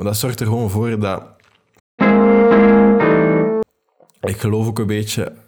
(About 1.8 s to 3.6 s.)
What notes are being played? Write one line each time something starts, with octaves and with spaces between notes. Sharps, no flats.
G#3 A#3 C4 E4 G#4 C5
G#3 C4 E4 G#4 C5
E3 G3 A3 C4 D#4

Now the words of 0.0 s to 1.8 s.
Maar dat zorgt er gewoon voor dat...